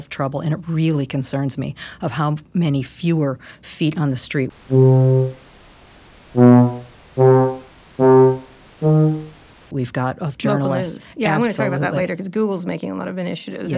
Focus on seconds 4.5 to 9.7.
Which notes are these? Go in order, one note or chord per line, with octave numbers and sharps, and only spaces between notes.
C3
B2
C3
C3
D#3